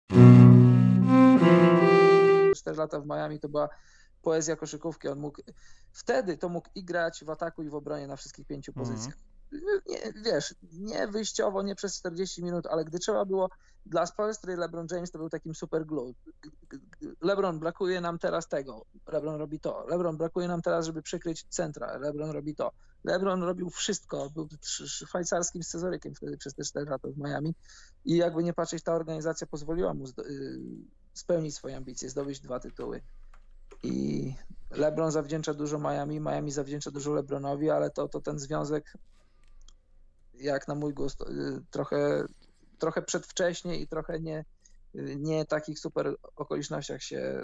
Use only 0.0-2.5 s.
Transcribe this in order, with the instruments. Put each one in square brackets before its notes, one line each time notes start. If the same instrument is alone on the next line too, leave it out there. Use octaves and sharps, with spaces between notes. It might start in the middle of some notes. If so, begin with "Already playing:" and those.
[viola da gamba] F#2 B2
F#3
C4
E3 F3
G4